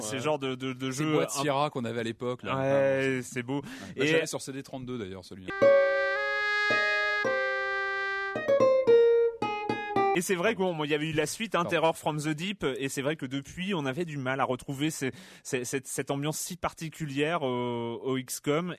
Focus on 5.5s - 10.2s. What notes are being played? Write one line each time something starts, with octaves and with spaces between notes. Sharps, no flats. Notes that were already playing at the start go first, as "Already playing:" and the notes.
Already playing: G4
C#5
G#4
D#5
G4 C5
D#5
C#5
C5
A#4
G#4
G#4
G4